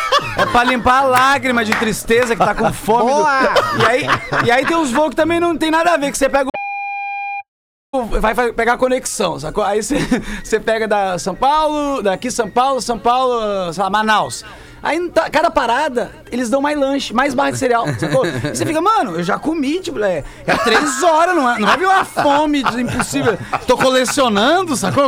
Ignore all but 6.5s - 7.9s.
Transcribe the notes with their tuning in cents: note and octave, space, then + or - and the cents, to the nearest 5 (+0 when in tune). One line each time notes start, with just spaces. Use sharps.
G5 +45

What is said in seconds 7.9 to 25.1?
o- vai, vai pegar a conexão, sacou? Aí você, você pega da São Paulo, daqui São Paulo, São Paulo, Manaus. Aí, tá- cada parada, eles dão mais lanche, mais barra de cereal, sacou? E você fica, mano, eu já comi, tipo, é, é três horas, não, é, não vai vir uma fome de- impossível. Tô colecionando, sacou?